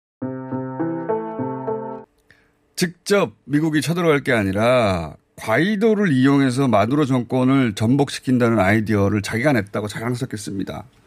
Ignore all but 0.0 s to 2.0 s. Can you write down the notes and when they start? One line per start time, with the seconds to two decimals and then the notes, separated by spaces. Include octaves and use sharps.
0.22 C3
0.52 C3
0.80 E3
1.09 A3
1.39 C3
1.67 A3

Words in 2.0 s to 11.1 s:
직접 미국이 쳐들어갈 게 아니라 과이도를 이용해서 마두로 정권을 전복시킨다는 아이디어를 자기가 냈다고 자랑스럽게 씁니다.